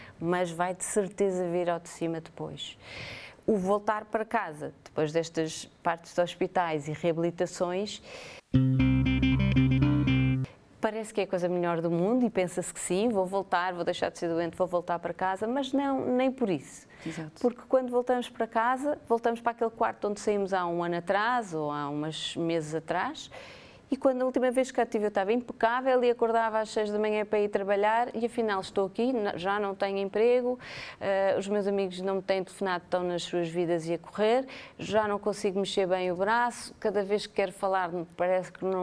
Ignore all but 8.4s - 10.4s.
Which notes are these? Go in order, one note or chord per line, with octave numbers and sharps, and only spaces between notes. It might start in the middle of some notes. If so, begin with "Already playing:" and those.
C3 C4
C2 C4
C3 C4
C4
C2
G3
C3 C4
C4
C2 D4
C3 C4